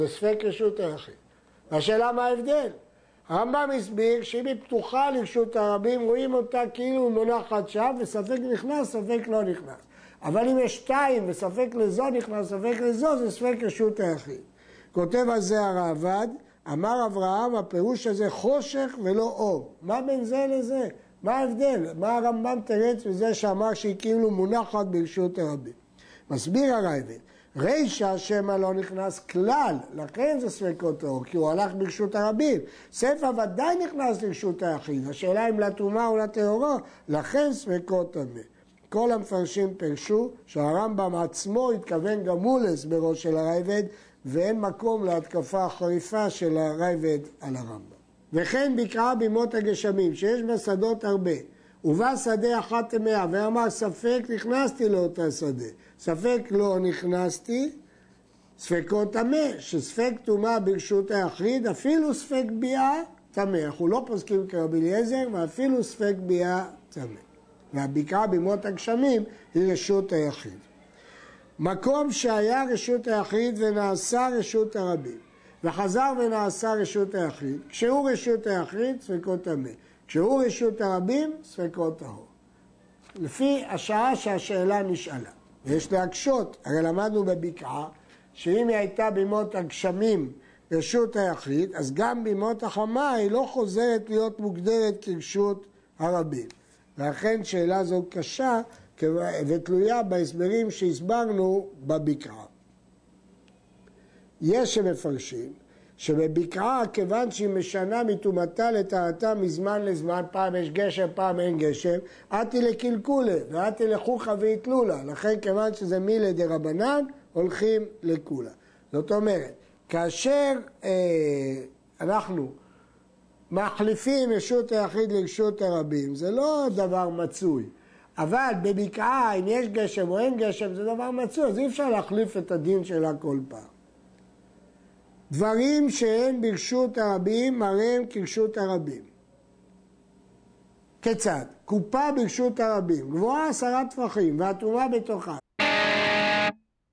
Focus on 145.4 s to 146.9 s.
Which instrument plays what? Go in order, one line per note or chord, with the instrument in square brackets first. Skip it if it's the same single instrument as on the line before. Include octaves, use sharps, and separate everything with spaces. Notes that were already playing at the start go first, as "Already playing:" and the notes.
[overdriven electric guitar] G#3 D4